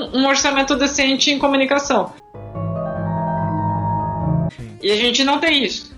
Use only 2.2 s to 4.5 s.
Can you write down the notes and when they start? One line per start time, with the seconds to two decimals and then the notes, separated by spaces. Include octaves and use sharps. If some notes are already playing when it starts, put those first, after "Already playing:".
Already playing: G#4
2.34 G#1 B4
2.54 G#2 E3 C#5
2.75 G#1 D#5
2.86 G5
2.95 G#2 E3 G#5
3.06 A#5
3.16 G#1 G#5
3.27 G5
3.37 G#2 D#3 B5
3.48 B5
3.57 G#1 A#5
3.68 G#5
3.78 G#2 D#3 A#5
3.88 G#5
3.99 E1 D#5
4.19 E2 C#3 E3